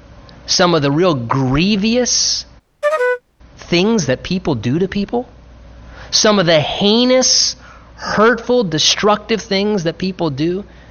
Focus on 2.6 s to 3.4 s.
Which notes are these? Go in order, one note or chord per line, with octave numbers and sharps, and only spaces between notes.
D5
D#5
B4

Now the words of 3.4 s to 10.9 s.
things that people do to people, some of the heinous, hurtful, destructive things that people do,